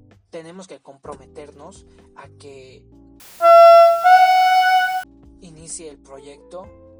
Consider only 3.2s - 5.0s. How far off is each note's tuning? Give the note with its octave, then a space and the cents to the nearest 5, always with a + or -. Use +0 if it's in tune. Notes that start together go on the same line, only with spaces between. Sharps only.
E5 +45
F#5 +5